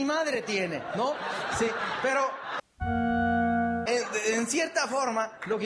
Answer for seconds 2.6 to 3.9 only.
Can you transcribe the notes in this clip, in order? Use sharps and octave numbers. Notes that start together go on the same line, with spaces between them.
F2 A#3 F#5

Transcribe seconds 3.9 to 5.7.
en, cierta forma lo que